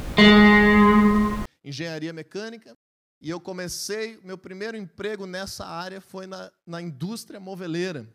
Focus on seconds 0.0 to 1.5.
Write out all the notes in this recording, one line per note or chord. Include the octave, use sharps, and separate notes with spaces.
G#3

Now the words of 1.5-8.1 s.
engenharia mecânica e eu comecei, meu primeiro emprego nessa área foi na, na indústria moveleira.